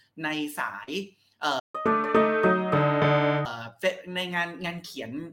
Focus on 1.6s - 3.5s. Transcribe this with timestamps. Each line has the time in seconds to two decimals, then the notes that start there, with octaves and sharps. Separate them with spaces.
1.74 D#5
1.85 A3 D4 D5
2.04 D5
2.14 A3 D#4 D#5
2.43 F#3 D#4 D#5
2.72 D3 D#4 D#5
3.02 D3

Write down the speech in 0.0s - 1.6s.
ในสาย